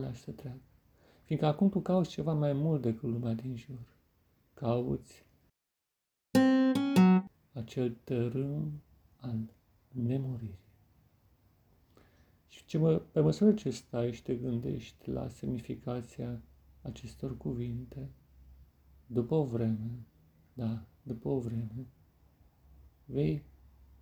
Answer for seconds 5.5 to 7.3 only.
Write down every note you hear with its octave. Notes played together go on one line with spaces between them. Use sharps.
C4
C#4
F#3